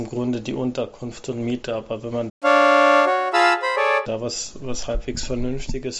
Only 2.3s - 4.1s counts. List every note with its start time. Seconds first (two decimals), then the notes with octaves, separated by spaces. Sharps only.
2.44 D4 C#5 F5
3.06 F#4 C#5
3.33 F4 G#4 F5 A5 B5 E6
3.62 C5 B5
3.76 G#4 A4 C#5 D5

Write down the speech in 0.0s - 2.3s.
im Grunde die Unterkunft und Miete, aber wenn man